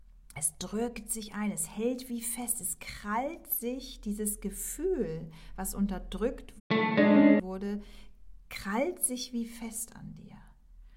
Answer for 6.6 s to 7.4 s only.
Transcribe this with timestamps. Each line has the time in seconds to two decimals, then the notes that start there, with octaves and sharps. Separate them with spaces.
6.71 A3
6.97 G#3 D4
7.15 C#4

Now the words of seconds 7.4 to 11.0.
wurde, krallt sich wie fest an dir.